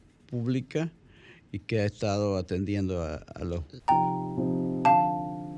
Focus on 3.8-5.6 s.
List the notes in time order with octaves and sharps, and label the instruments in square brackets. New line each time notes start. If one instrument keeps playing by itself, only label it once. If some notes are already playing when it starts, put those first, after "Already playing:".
[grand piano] C3 F3 C4 D#4 [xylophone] G5 A#5
[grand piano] C3 F3 C4 D#4
[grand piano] D3 F3 [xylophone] F5 A5